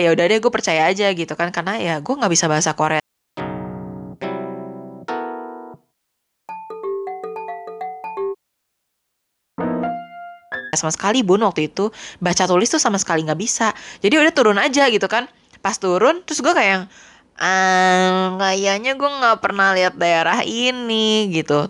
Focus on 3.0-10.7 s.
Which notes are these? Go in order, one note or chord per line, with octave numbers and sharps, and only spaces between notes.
B1 F#2 C#3 F#3 D#4
C3 F#3 G3 E4
B3 E4 F#4 A4 A#4
A5
A4
G4
F#5
A4
A5
F5
A4
F#5
A5
G4
F3 A#3 B3 D#4 E4
F5
G#6 A6